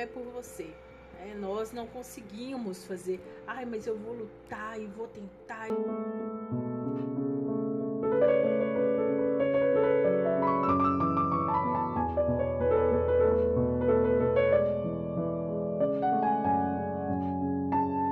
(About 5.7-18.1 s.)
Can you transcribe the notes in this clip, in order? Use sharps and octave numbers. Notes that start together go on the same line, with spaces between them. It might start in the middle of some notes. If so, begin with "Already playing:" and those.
Already playing: G#3 A3 B3 A4
A3
A3
B2
C#3
C#3
A3
A3
A4
C#3 B4
D5
C#5
A3 C#5
C#5
C#3 B4
A4
C#3
B4
C#3 C#5
C#5
B4
C#3 A4
B4
F#3 D5
E5
C#3
B5
C#6
E6
F#2 D6
D6
E6
E3 D6
D6
E3 C#6
A5
B5
B3
A5
E2 G#5
D5
B2
C#5
E2 B4
A4
B4
E2 A4
B4
A3 A4
B4
B2
B4
A3 A4
B4
B2 A4
C#5
G#3 D5
E3
E3
G#3
C#3 D5
F#5
A3
G#5
F#2 G#5
C#3
F#2
C#3
C#3 A5